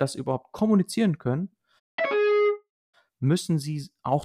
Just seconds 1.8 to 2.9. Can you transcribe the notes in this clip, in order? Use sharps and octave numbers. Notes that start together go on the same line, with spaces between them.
E5
C#5
G#4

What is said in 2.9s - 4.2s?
müssen sie auch